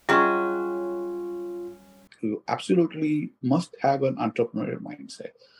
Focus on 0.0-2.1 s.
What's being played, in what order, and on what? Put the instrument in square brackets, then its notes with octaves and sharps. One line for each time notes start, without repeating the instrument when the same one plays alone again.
[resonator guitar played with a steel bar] F#3 C#4 [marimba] G3 [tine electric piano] F4 [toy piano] G#4 D#5 C#6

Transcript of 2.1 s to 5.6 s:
You absolutely must have an entrepreneurial mindset.